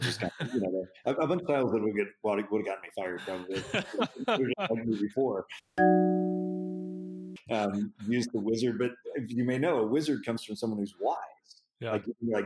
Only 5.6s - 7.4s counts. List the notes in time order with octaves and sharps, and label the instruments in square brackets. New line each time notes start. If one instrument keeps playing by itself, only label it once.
[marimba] F#3 D#4 F#4 D5 F#5 G#6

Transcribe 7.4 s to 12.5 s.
Um, Jesus the Wizard, but if you may know, a wizard comes from someone who's wise. Yeah. Like, like